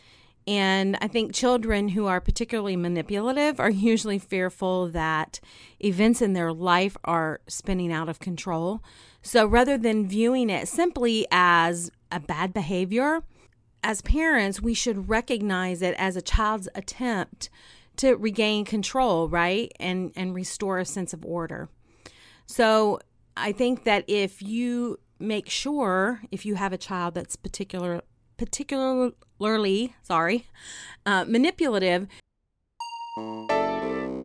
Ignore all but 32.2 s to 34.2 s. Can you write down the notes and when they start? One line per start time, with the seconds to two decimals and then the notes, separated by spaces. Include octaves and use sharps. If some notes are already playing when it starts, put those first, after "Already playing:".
32.80 A#5
33.16 A2
33.49 F#1 A4 D5 E5 A5
33.81 C2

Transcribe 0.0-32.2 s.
And I think children who are particularly manipulative are usually fearful that events in their life are spinning out of control. So rather than viewing it simply as a bad behavior, as parents, we should recognize it as a child's attempt to regain control, right? And and restore a sense of order. So, I think that if you make sure if you have a child that's particular particularly sorry uh, manipulative